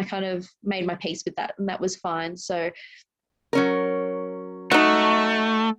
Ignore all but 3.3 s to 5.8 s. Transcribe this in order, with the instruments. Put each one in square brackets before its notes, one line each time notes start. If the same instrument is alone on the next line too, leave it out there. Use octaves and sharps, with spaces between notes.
[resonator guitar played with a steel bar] F#3 C#4 A#4
[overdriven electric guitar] A3 [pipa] D#4 F#4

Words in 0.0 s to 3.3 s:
kind of made my peace with that, and that was fine. So,